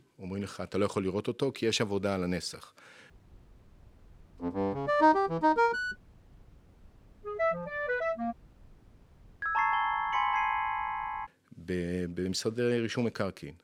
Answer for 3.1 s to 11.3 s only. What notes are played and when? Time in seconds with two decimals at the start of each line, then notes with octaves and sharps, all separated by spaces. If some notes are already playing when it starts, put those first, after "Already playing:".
4.40 F2
4.53 G2
4.73 C#3
4.88 D5
5.01 D#4
5.14 G4
5.29 E3
5.43 D#4
5.57 A#4
5.73 F#6
7.25 G#4
7.38 E5
7.53 F3
7.67 D5
7.88 B4
8.01 E5
8.18 A#3
9.42 E6 G#6
9.55 A5 A#5 C#6 A6 C7
9.72 G#5 B5 G7
10.12 G#5 B5 C6 B6 C#7 F#7
10.33 A5 G#6 C7 D#7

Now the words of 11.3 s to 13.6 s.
ב- במשרדי רישום מקרקעין.